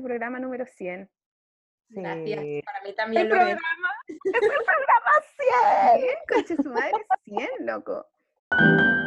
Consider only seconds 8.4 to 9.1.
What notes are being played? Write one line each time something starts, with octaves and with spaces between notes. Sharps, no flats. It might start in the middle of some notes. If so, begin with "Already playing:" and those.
F#6
E3 G3 B3 D4 G6
G6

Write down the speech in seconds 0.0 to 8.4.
programa número 100. Gracias. Sí. Para mí también El lo es. programa, es el programa 100. 100, coche su madre, 100, loco.